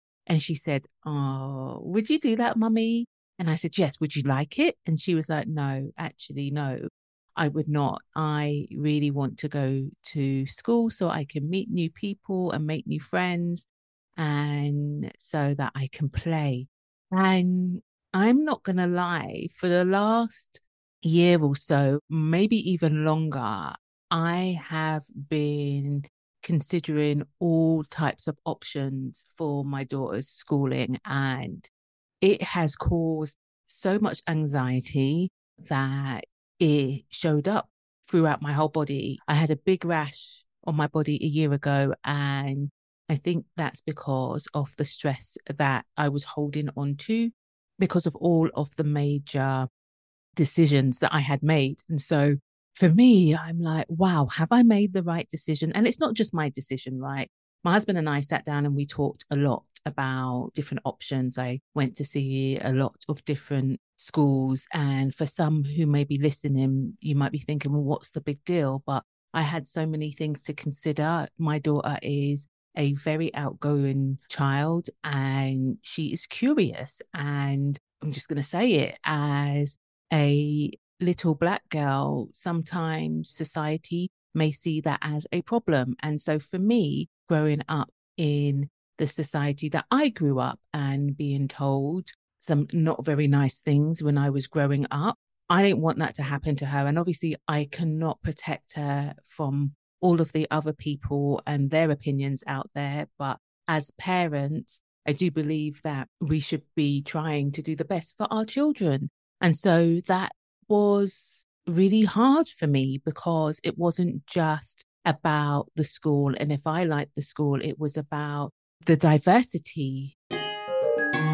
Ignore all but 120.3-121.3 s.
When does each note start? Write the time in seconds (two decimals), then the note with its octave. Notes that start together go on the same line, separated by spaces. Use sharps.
120.31 G#4 D#5
120.68 C5
120.82 A4 A#4 D5
120.97 D4 G#6
121.13 D#3 C#6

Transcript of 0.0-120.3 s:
And she said, Oh, would you do that, mummy? And I said, Yes, would you like it? And she was like, No, actually, no, I would not. I really want to go to school so I can meet new people and make new friends and so that I can play. And I'm not going to lie, for the last year or so, maybe even longer, I have been considering all types of options for my daughter's schooling, and it has caused so much anxiety that it showed up throughout my whole body. I had a big rash on my body a year ago, and I think that's because of the stress that I was holding on to because of all of the major decisions that I had made. And so for me, I'm like, wow, have I made the right decision? And it's not just my decision, right? My husband and I sat down and we talked a lot about different options. I went to see a lot of different schools. And for some who may be listening, you might be thinking, well, what's the big deal? But I had so many things to consider. My daughter is a very outgoing child and she is curious. And I'm just going to say it as a little black girl, sometimes society may see that as a problem. And so for me, growing up in the society that I grew up and being told some not very nice things when I was growing up, I didn't want that to happen to her. And obviously, I cannot protect her from all of the other people and their opinions out there. But as parents, I do believe that we should be trying to do the best for our children. And so that was really hard for me because it wasn't just about the school. And if I liked the school, it was about the diversity